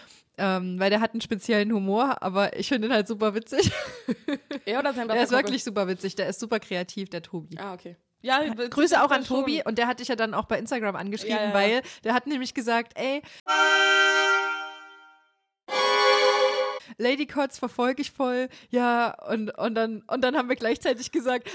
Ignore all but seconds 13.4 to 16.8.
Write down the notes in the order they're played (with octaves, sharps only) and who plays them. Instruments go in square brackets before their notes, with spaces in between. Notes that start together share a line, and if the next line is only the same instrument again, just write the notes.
[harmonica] D#4 G4 F6
[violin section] G#4 C5 D5 B5 C#6 F#6